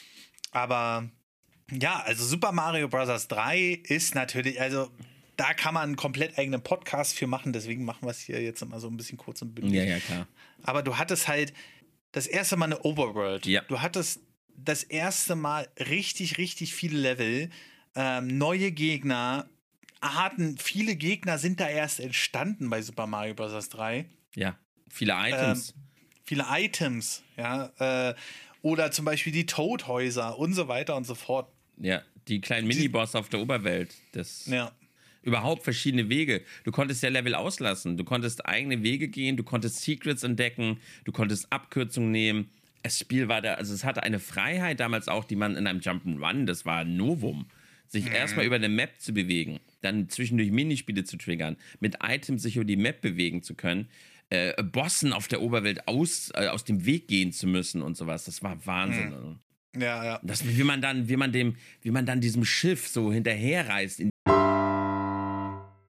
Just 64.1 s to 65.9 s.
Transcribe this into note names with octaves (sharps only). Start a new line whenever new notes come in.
G2 G4 E5 C6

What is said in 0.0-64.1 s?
aber ja, also Super Mario Bros. 3 ist natürlich, also da kann man einen komplett eigenen Podcast für machen, deswegen machen wir es hier jetzt immer so ein bisschen kurz und bündig. Ja, ja, klar. Aber du hattest halt das erste Mal eine Overworld. Ja. Du hattest das erste Mal richtig, richtig viele Level, ähm, neue Gegner, Arten, viele Gegner sind da erst entstanden bei Super Mario Bros. 3. Ja, viele Items. Ähm, viele Items, ja. Äh, oder zum Beispiel die Toadhäuser und so weiter und so fort. Ja, die kleinen Miniboss auf der Oberwelt. Das ja überhaupt verschiedene Wege. Du konntest ja Level auslassen. Du konntest eigene Wege gehen, du konntest Secrets entdecken, du konntest Abkürzungen nehmen. Das Spiel war da, also es hatte eine Freiheit damals auch, die man in einem Jump'n'Run, das war ein Novum, sich mhm. erstmal über eine Map zu bewegen, dann zwischendurch Minispiele zu triggern, mit Items sich über die Map bewegen zu können, äh, Bossen auf der Oberwelt aus, äh, aus dem Weg gehen zu müssen und sowas. Das war Wahnsinn. Mhm. Ja, ja. Das, wie man dann, wie man dem, wie man dann diesem Schiff so hinterherreist in